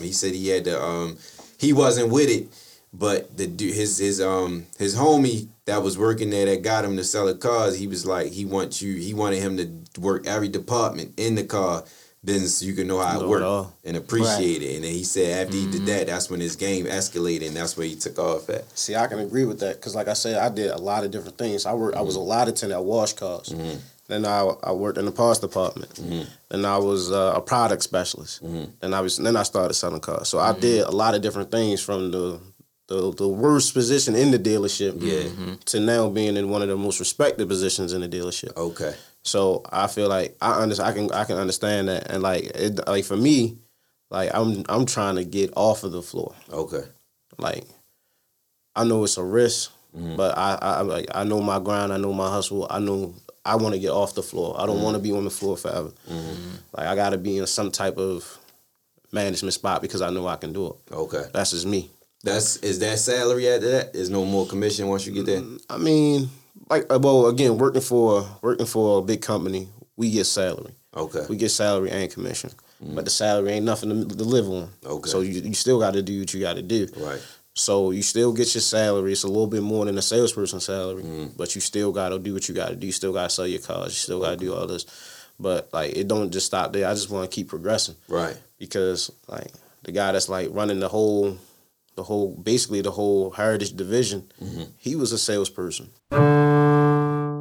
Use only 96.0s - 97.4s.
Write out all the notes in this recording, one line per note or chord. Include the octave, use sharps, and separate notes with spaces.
D3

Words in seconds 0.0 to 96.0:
He said he had to, um, he wasn't with it But the dude, his his um his homie that was working there that got him to sell the cars, he was like he wants you he wanted him to work every department in the car business so you can know how it Know it worked and appreciate it. And then he said after he did mm-hmm. that, that's when his game escalated and that's where he took off at. See, I can agree with that because, like I said, I did a lot of different things. I worked. I was mm-hmm. a lot attendant at wash cars. Mm-hmm. Then I I worked in the parts department. Then I was uh, a product specialist. Then I was then I started selling cars. So I did a lot of different things from the the, the worst position in the dealership Yeah. Mm-hmm. to now being in one of the most respected positions in the dealership. Okay. So I feel like I understand. I can I can understand that, and like it, like for me, like I'm I'm trying to get off of the floor. Okay. Like I know it's a risk, mm-hmm. but I I like I know my grind. I know my hustle. I know I want to get off the floor. I don't mm-hmm. want to be on the floor forever. Like I got to be in some type of management spot because I know I can do it. Okay. That's just me. That's is that salary after that? Is no more commission once you get there? I mean, like uh, well, again, working for working for a big company, we get salary. Okay. We get salary and commission, but the salary ain't nothing to, to live on. Okay. So you you still got to do what you got to do. Right. So you still get your salary. It's a little bit more than a salesperson's salary, Mm. but you still got to do what you got to do. You still got to sell your cars. You still got to do all this. But like it don't just stop there. I just want to keep progressing Right. because like the guy that's like running the whole, the whole basically the whole heritage division, Mm-hmm. he was a salesperson.